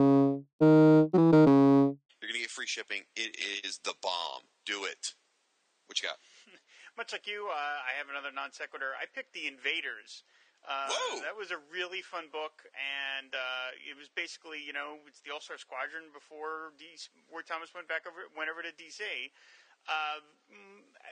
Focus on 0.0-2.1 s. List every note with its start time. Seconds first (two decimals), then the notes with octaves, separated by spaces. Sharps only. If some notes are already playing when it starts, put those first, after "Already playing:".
Already playing: C#3
0.61 D#3
1.14 F#3
1.18 E3
1.33 D#3
1.46 C#3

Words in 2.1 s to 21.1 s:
You're going to get free shipping. It is the bomb. Do it. What you got? Much like you, uh, I have another non sequitur. I picked The Invaders. Uh, Whoa! That was a really fun book, and uh, it was basically, you know, it's the All Star Squadron before where Thomas went back over, went over to DC. Uh, mm,